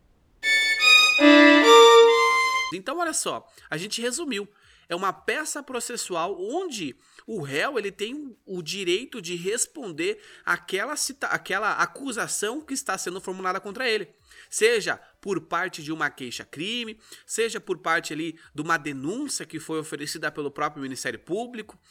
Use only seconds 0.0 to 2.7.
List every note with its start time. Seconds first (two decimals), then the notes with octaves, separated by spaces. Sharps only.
0.44 A6 C#7
0.81 D#6 D#7
1.20 D4 E4
1.64 A#4 D6
2.10 C6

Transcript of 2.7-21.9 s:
Então olha só, a gente resumiu é uma peça processual onde o réu ele tem o direito de responder aquela, cita, aquela acusação que está sendo formulada contra ele. Seja por parte de uma queixa-crime, seja por parte ali de uma denúncia que foi oferecida pelo próprio Ministério Público.